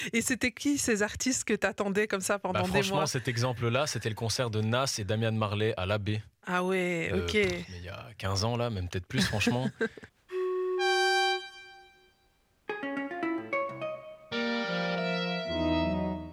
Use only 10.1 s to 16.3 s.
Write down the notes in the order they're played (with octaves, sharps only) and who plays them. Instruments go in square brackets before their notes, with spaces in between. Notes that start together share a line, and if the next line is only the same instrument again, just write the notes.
[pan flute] F#4
[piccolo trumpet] G5
[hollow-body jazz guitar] G#4
C#4
C#4
F4
E4
A2
C#5
C2
D#5
[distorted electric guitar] G3 [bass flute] A#3 [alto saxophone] A#4
[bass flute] F3
[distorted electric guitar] E5
[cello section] E2 D#4 [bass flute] F4
[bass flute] F#3